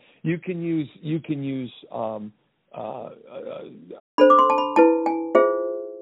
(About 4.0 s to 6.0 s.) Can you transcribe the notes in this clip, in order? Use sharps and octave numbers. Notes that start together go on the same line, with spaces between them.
D4 A4 C5 B5
D6
C6
A5
B5
E4 B4 A5
G#5
F4 G#4 C5 E5